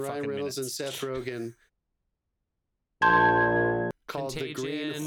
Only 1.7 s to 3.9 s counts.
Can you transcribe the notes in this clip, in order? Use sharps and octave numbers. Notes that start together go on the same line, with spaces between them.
A#1 A5 C6 G6 G#6